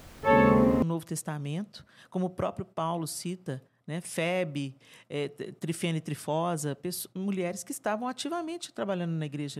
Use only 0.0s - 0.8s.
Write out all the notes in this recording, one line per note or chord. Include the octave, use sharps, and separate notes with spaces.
D#2 C#3 G#3 C4 A4 C#5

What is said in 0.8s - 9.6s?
Novo Testamento, como o próprio Paulo cita, né? Febe, eh, t- Trifene Trifosa, pesso- mulheres que estavam ativamente trabalhando na igreja